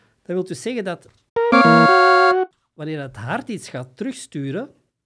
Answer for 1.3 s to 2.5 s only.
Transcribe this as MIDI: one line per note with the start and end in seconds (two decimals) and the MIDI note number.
1.36 1.51 70
1.52 1.61 58
1.52 1.61 60
1.52 2.31 73
1.52 2.31 77
1.52 1.61 86
1.65 1.86 52
1.65 1.86 58
1.89 2.43 66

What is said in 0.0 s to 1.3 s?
Dat wil dus zeggen dat